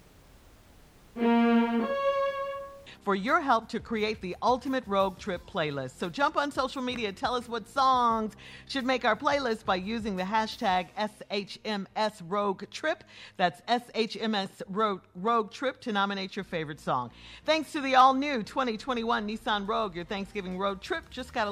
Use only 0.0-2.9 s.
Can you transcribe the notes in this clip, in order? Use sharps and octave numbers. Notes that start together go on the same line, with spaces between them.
A#3
C#5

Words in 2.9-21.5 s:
for your help to create the ultimate road trip playlist. So jump on social media, tell us what songs should make our playlist by using the hashtag SHMS Rogue Trip. That's SHMS Rogue, Rogue Trip to nominate your favorite song. Thanks to the all new 2021 Nissan Rogue, your Thanksgiving road trip just got a